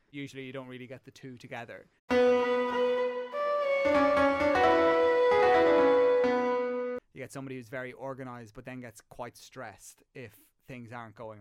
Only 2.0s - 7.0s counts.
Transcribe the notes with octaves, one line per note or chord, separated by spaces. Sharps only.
B3 B4
B4
B4
D5
C#5
D4
C#4 D5
C#4
C#5
D4
F#4 B4
E4
G#4
F#4
E4
D4
C#4
B3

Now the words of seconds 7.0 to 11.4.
You get somebody who's very organized, but then gets quite stressed if things aren't going